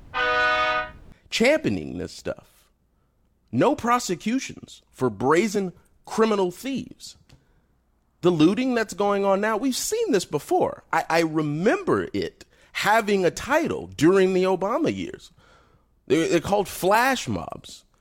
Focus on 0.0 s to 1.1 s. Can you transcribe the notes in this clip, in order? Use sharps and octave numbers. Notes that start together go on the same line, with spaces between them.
B3 D#4 B4